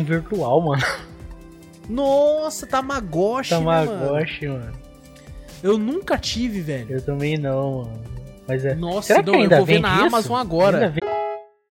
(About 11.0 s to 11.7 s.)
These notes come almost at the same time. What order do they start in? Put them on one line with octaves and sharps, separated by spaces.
G#4 E5 G#5